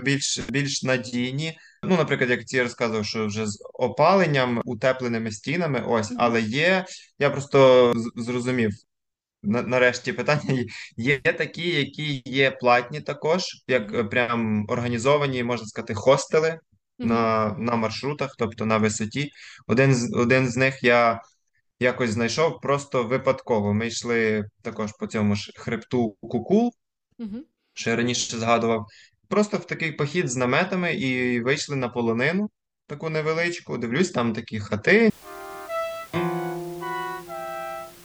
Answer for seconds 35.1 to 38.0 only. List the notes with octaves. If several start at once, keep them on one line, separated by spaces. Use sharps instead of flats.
D#4 F4 G4
E5
E3 F3 C#4 B4 F#5
F#4 B5
E5 G5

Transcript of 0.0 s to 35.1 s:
більш більш надійні. Ну, наприклад, як ці розказував, що вже з опаленням, утепленими стінами, ось, але є, я просто зрозумів. Нарешті питання є такі, які є платні також, як е, прям організовані, можна сказати, хостели mm -hmm. на на маршрутах, тобто на висоті. Один з один з них я якось знайшов просто випадково. Ми йшли також по цьому ж хребту Кукул, mm -hmm. Що я раніше згадував. Просто в такий похід з наметами і вийшли на полонину, таку невеличку. Дивлюсь, там такі хати,